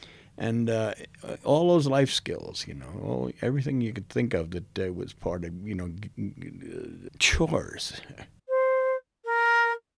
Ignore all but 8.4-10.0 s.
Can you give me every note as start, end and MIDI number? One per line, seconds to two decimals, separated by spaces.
8.49 8.96 72
9.25 9.72 70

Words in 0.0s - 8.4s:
and uh, all those life skills, you know, all, everything you could think of that uh, was part of, you know, g- chores.